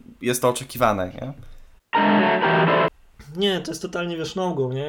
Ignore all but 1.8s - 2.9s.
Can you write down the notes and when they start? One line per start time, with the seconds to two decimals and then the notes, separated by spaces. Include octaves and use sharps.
1.95 G#3 A3 D4 A#4 A#5
2.18 F#3 A3
2.42 E3 F#4 G4 A#4 B4
2.68 E4 A4 C5 D5 E5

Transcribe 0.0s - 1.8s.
jest to oczekiwane, nie?